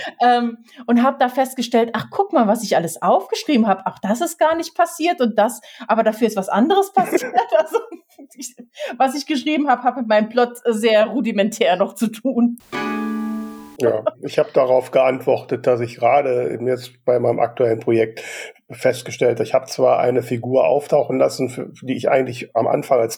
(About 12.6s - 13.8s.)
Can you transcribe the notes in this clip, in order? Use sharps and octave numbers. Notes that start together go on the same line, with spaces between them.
A3 D4 F#4 G#4 G#5 B5 D6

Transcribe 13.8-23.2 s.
Ja, ich habe darauf geantwortet, dass ich gerade jetzt bei meinem aktuellen Projekt festgestellt, ich habe zwar eine Figur auftauchen lassen, für, die ich eigentlich am Anfang als